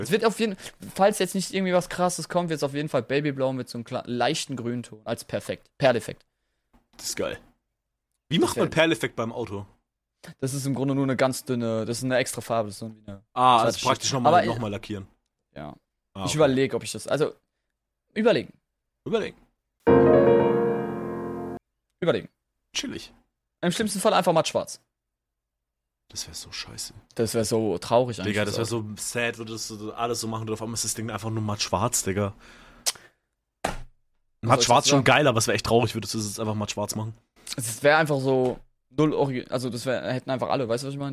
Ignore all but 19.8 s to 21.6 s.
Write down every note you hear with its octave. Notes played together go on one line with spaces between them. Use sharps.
F1 F2 C#3 F3 C4 A#4
D#5
C#5
A#4
A#4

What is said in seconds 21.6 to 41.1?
überlegen. Chillig. Im schlimmsten Fall einfach matt schwarz. Das wäre so scheiße. Das wäre so traurig eigentlich. Digga, das wäre so sad, würdest du alles so machen und auf einmal ist das Ding einfach nur matt schwarz, Digga. Matt schwarz schon geil, aber es wäre echt traurig, würdest du es jetzt einfach matt schwarz machen. Es wäre einfach so null Origi also das wär, hätten einfach alle, weißt du, was ich meine?